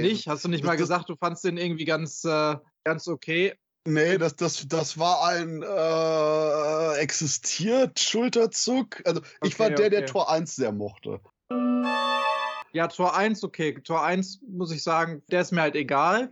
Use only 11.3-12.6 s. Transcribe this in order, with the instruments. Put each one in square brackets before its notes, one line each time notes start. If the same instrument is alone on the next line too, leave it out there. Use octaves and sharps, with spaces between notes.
[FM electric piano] B3 E6 [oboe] D5
[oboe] C#5 [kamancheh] D#5 A5
[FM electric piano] B5 D6